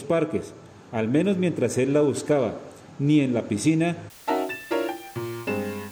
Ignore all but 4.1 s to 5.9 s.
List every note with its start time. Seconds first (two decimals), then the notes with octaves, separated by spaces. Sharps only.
4.28 C#4 D#4 F#4 A#4 E5 A5
4.49 A6 E7
4.71 D4 E4 F4 A#4 C#5
4.89 G5
5.16 A#2
5.47 G2 G#3 C4 E7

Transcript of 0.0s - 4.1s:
parques, al menos mientras él la buscaba, ni en la piscina,